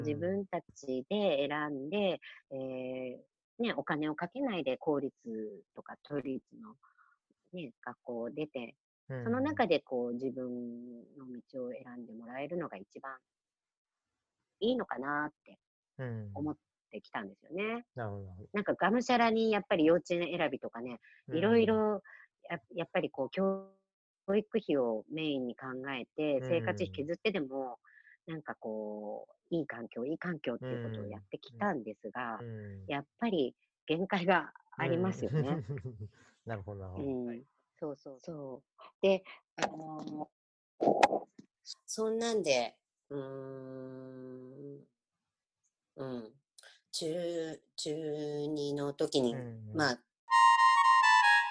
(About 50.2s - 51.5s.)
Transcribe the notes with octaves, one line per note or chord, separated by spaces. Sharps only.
A#5 C6
A#5 C6
C#6
A#5 C6
A5 B5
G#5 A#5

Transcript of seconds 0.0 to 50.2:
自分たちで選んで、えーね、お金をかけないで公立とか都立の、ね、学校を出て、うんその中でこう自分の道を選んでもらえるのが一番いいのかなってうん。思ってきたんですよね。ななんかがむしゃらにやっぱり幼稚園選びとかね、ど。いろいろややっぱりこう教教育費をメインに考えてうん生活費削ってでも、なんかこういい環境いい環境っていうことをやってきたんですが、うん。うんやっぱり限界がありますよね。。うんなるほど、なるほど。うん、そうそうそう。で、あのそんなんで、うーん、うん、中、中2の時に、うんまあ、